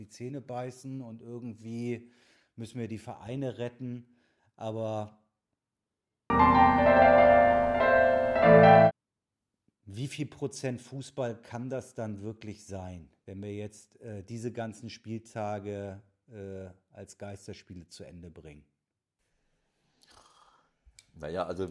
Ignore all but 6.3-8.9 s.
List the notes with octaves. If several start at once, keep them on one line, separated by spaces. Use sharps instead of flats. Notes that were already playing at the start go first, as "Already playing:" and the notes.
Already playing: E2 C3 G3 A#3 A#5 D6
A5 C6
G5 A#5
D5
C5 E5
G5
D5 F5
D5 F5
F5
C5 E5
E5
A2 E3 A3 D5 F5
E5 G5